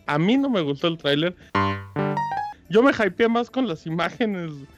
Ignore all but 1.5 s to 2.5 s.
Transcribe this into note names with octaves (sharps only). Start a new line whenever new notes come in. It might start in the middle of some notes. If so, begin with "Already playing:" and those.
G2 C6
D3 G3
A#5
G5
G#5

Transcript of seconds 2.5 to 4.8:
Yo me hypeé más con las imágenes